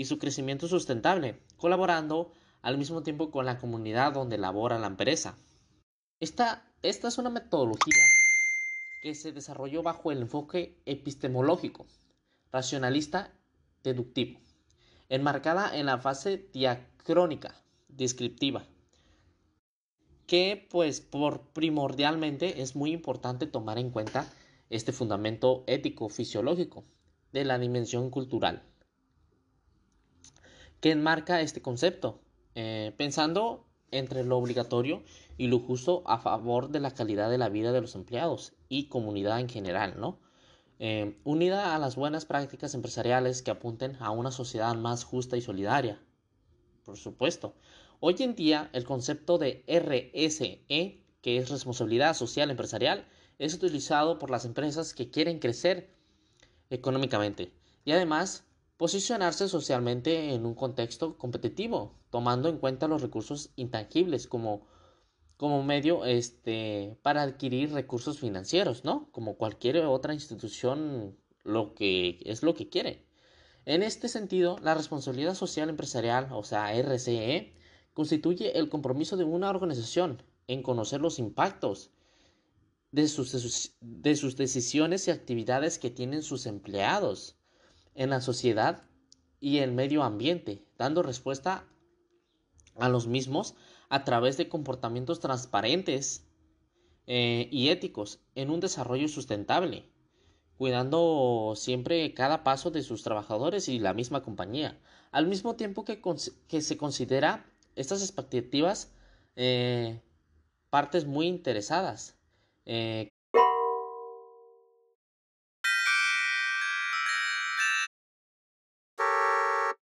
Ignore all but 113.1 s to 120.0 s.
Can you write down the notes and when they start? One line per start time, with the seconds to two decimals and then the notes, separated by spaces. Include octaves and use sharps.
113.34 G4 A#4 E5 F#5 B5 C6
115.64 F6 G6 A#6 B6 D#7
115.86 D6 F#6 G6 C#7 D7
116.62 G#6
116.93 E6
117.06 G#6 A#6
117.58 G6 A6 E7 F7
118.99 G4 A4 A#4 C#5